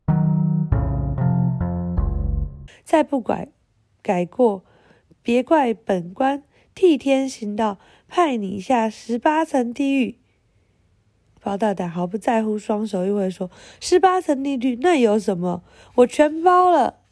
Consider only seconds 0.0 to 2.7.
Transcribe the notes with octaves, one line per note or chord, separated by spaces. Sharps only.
D#3 F#3
B1 F2 A2 C#3
C3 F3
F2
F#1 C#2